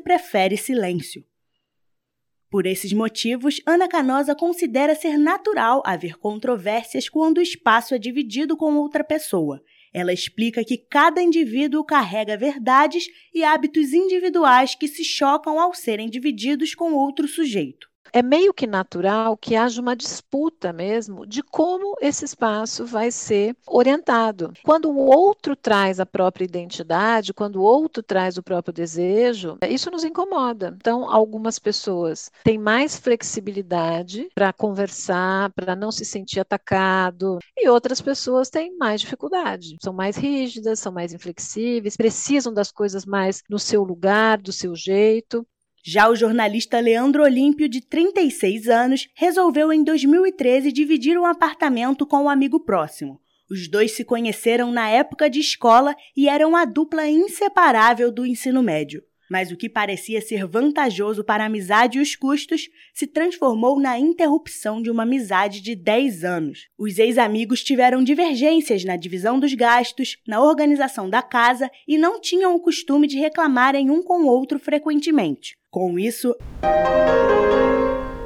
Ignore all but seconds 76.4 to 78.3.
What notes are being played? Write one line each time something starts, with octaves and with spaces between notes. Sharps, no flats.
F3 D#5 G5
C5 D#5
C4
A#4 C#5
G#3
G#4 C5
C4 A#4 C#5